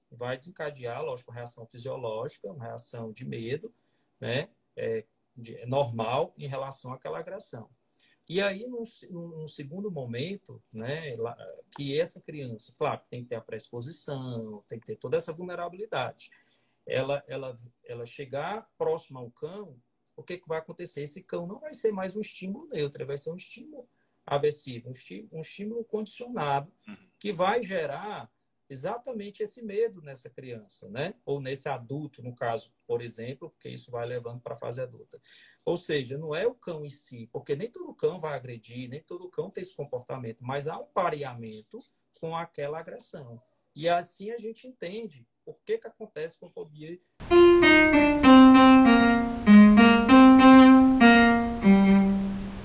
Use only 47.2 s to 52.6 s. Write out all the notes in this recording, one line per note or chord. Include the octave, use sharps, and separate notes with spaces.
F4
D#4
D4
C4
C4
A#3
G#3
A#3
C4
C4
A#3
G3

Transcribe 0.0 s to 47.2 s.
Vai desencadear, lógico, uma reação fisiológica, uma reação de medo, né, é, de, é normal em relação àquela agressão. E aí, num, num, segundo momento, né, que essa criança, claro, tem que ter a predisposição, tem que ter toda essa vulnerabilidade. Ela, ela, ela chegar próxima ao cão o que, que vai acontecer? Esse cão não vai ser mais um estímulo neutro, vai ser um estímulo aversivo, um estímulo, um estímulo condicionado uhum. que vai gerar exatamente esse medo nessa criança, né? Ou nesse adulto, no caso, por exemplo, porque isso vai levando para a fase adulta. Ou seja, não é o cão em si, porque nem todo cão vai agredir, nem todo cão tem esse comportamento, mas há um pareamento com aquela agressão. E assim a gente entende por que, que acontece com fobia